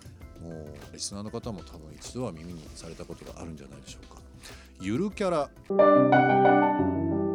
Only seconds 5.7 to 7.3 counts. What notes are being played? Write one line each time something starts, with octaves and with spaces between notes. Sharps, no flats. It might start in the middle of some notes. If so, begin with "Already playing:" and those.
Already playing: G3
D4 D5
C3
C3 F#5
G3 G5
D4 F#5
D4 A5
F#2
E3
G3